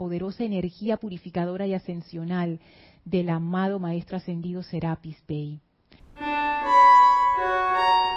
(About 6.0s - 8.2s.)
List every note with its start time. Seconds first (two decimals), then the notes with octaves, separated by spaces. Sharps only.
6.18 D4
6.64 C#5 B5
7.35 F#4 C#5
7.76 A#5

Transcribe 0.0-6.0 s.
poderosa energía purificadora y ascensional del amado Maestro Ascendido Serapis Bey.